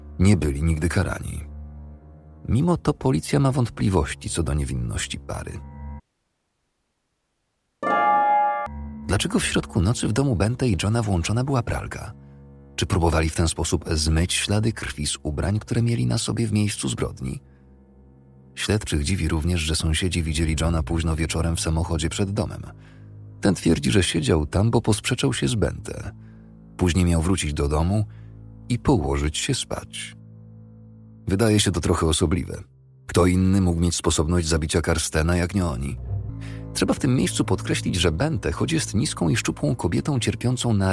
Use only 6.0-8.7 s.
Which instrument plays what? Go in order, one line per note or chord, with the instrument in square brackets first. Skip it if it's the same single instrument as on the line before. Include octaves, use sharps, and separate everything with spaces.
[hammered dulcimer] D5
F5
G#5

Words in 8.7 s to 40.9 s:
Dlaczego w środku nocy w domu Bente i Johna włączona była pralka? Czy próbowali w ten sposób zmyć ślady krwi z ubrań, które mieli na sobie w miejscu zbrodni? Śledczych dziwi również, że sąsiedzi widzieli Johna późno wieczorem w samochodzie przed domem. Ten twierdzi, że siedział tam, bo posprzeczał się z Bente. Później miał wrócić do domu i położyć się spać. Wydaje się to trochę osobliwe. Kto inny mógł mieć sposobność zabicia Karstena, jak nie oni? Trzeba w tym miejscu podkreślić, że Bente, choć jest niską i szczupłą kobietą cierpiącą na